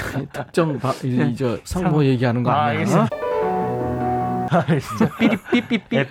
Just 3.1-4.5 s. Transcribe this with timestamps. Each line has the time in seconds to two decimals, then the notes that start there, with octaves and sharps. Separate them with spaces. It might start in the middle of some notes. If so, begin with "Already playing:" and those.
3.12 D5
3.22 B4
3.31 A4
3.41 F#3 F#4
3.62 B2
3.80 E2
4.00 E2 F#4
4.21 F#3